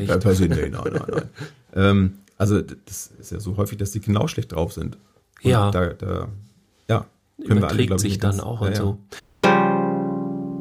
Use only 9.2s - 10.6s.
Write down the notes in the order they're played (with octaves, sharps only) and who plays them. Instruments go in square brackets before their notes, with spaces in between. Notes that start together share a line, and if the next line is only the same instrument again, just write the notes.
[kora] C#3 F3 G3 C5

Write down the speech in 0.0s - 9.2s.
Nee, passiert nicht, nein, nein, nein. ähm, also das ist ja so häufig, dass die genau schlecht drauf sind. Und ja. Da, da, ja. Können wir alle, sich dann auch ja, und so.